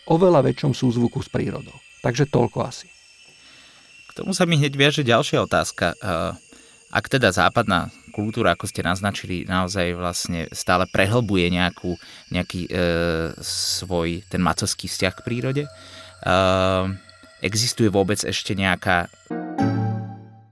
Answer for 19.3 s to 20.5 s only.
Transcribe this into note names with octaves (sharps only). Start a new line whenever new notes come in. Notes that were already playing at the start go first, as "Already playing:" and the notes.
Already playing: F3 A#3 D#4 F#5
A2 F#3 A3 C#4 G5